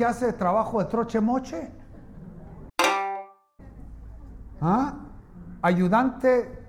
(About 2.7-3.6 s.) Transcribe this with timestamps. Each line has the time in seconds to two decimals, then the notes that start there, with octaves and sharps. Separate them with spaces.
2.79 F3
2.84 G3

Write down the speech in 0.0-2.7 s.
hace trabajo de troche moche?